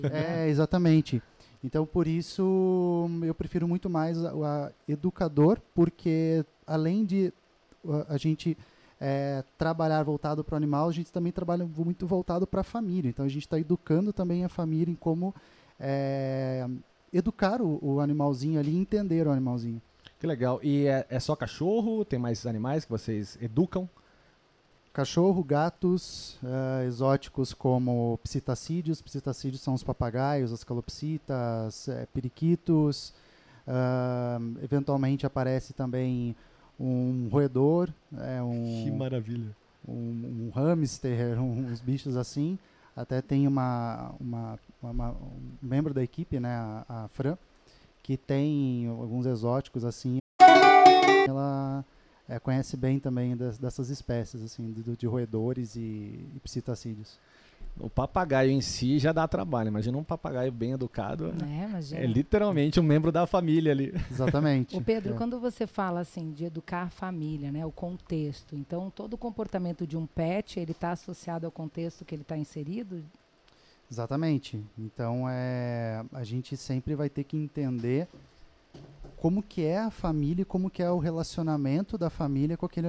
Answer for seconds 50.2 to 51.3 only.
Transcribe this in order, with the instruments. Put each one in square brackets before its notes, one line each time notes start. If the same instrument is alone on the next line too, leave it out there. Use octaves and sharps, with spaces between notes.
[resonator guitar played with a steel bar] F#4 [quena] F#5
[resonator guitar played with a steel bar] E4
F#4
G4
F#4
F#4
G4